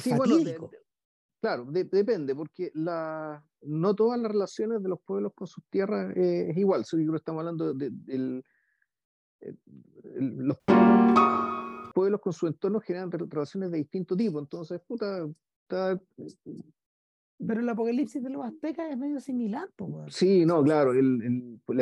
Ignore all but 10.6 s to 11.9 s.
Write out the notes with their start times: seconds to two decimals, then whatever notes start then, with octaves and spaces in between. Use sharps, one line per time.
10.68 G3 A#3 F4 F#4
11.16 C#6 D#6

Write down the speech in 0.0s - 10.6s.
fatídico. claro, depende, porque la, no todas las relaciones de los pueblos con sus tierras eh, es igual. estamos hablando de, los